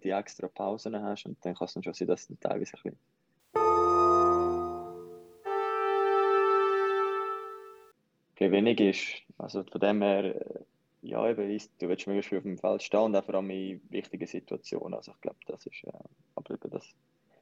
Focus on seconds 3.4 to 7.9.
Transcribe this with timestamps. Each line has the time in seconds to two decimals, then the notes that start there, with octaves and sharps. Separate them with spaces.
3.56 E2 F4 A4 D#6
5.45 G4 A4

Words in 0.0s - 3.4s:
die extra Pausen hast und dann kann es schon sein, dass es teilweise ein